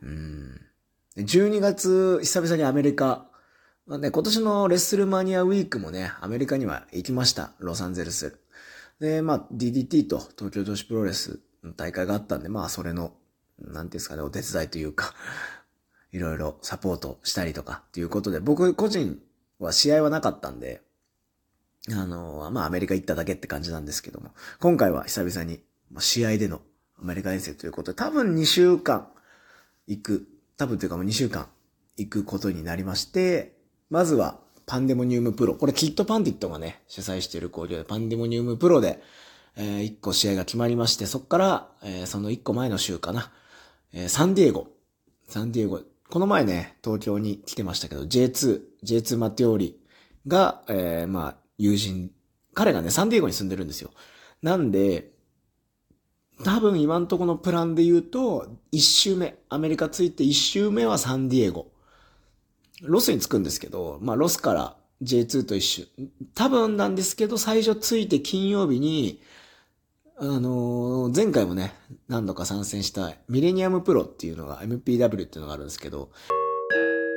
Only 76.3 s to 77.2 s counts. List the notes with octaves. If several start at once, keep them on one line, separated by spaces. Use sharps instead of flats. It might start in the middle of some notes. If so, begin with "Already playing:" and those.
Already playing: G4 A#4 C#5 C#6
E4 A#4 C#5 G#6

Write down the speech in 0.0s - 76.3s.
うん。12月、久々にアメリカ、まあね、今年のレッスルマニアウィークもね、アメリカには行きました。ロサンゼルス。で、まあ、DDT と東京女子プロレスの大会があったんで、まあ、それの、なんていうんですかね、お手伝いというか、いろいろサポートしたりとかっていうことで、僕個人は試合はなかったんで、あの、まあアメリカ行っただけって感じなんですけども、今回は久々に試合での アメリカ遠征ということで、多分2週間 行く、多分というかもう2週間 行くことになりまして、まずはパンデモニウムプロ、これキッドパンディットがね、主催している工業でパンデモニウムプロで、えー、1個試合が決まりまして、そっから、えーその1個前の週かな、えーサンディエゴ、サンディエゴ、この前ね、東京に来てましたけど、J2、J2 マテオリ が、えー、まあ、友人、彼がね、サンディエゴに住んでるんですよ。なんで、多分今んとこのプランで言うと、一周目、アメリカ着いて一周目はサンディエゴ。ロスに着くんですけど、まあロスから J2 と一周。多分なんですけど、最初着いて金曜日に、あのー前回もね、何度か参戦したミレニアムプロっていうのが、MPW っていうのがあるんですけど、